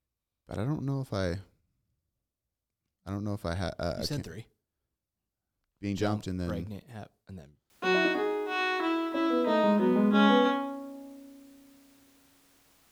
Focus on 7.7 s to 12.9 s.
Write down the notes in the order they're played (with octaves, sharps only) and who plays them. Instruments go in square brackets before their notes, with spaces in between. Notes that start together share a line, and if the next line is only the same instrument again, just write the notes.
[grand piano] F#3 [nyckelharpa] F#4
[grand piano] E4
D#4
[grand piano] D#4 [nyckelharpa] G#4
[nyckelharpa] F#4
E4
[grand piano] C#4 [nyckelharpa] E4
[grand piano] B3
[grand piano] A3 [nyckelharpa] D#4
[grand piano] G#3
[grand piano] F#3 [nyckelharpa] B3
[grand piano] G#3
[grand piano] G#3 [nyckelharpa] C#4
[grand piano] B3